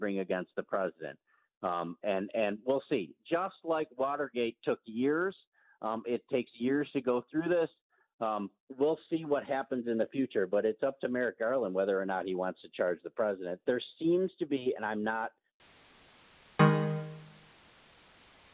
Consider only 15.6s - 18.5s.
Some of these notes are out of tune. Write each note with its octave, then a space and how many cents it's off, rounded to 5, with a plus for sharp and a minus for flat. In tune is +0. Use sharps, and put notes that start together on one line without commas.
D#3 +0 G#3 -25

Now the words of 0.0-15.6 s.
bring against the president? Um, and and we'll see. Just like Watergate took years, um, it takes years to go through this. Um, we'll see what happens in the future, but it's up to Merrick Garland whether or not he wants to charge the president. There seems to be, and I'm not,